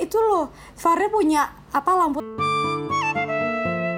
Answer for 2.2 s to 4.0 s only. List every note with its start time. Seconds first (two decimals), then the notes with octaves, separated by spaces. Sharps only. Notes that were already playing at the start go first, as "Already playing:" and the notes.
Already playing: A3
2.38 D3 D6
2.64 E4
2.90 D3 C#6
3.02 A5
3.15 A3 F5
3.28 E5
3.41 A#3
3.65 F3